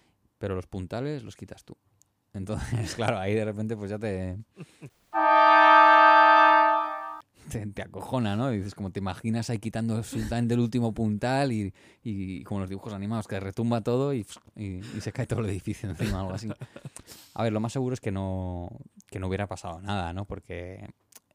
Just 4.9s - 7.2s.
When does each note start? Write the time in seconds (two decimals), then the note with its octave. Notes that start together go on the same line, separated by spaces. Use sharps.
5.15 D#4 E5 G5 A5 D6 D#6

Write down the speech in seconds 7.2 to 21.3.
te, acojona, ¿no? Y dices, como te imaginas ahí quitando absolutamente el último puntal y, y como los dibujos animados, que retumba todo y, y- y se cae todo el edificio encima, algo así. A ver, lo más seguro es que no, que no hubiera pasado nada, ¿no? Porque